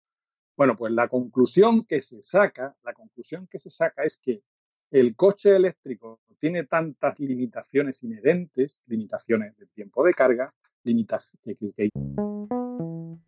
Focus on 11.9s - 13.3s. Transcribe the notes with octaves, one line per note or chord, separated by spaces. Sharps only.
C#2
G#3
B3
E3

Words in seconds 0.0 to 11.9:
Bueno, pues la conclusión que se saca, la conclusión que se saca es que el coche eléctrico tiene tantas limitaciones inherentes, limitaciones de tiempo de carga, limitaciones que, hay